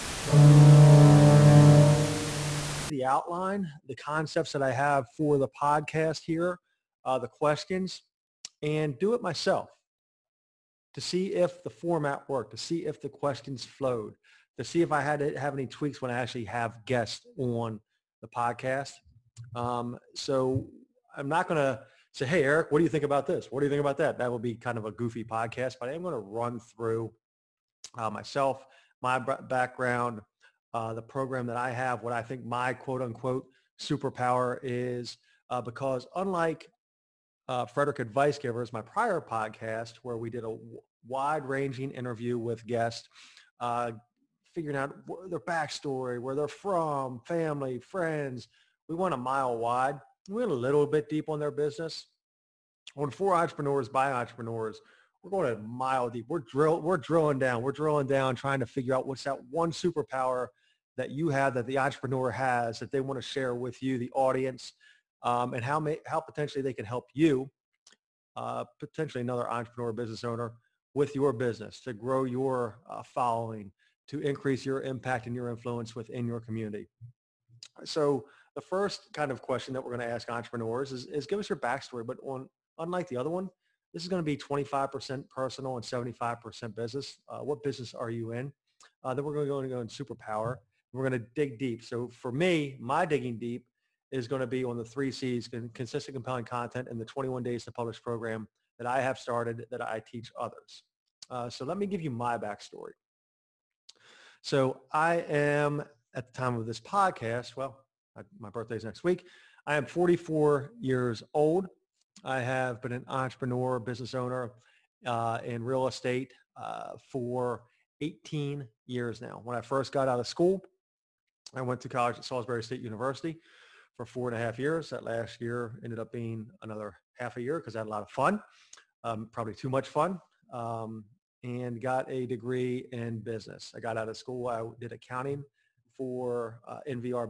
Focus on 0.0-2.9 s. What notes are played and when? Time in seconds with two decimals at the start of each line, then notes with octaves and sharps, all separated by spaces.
0.24 G#1 D3 D#3